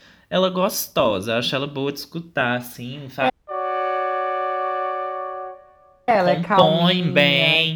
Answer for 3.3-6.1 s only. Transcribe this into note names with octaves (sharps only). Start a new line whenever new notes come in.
F#4 C#5 D5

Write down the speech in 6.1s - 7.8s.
ela é Compõe calminha bem.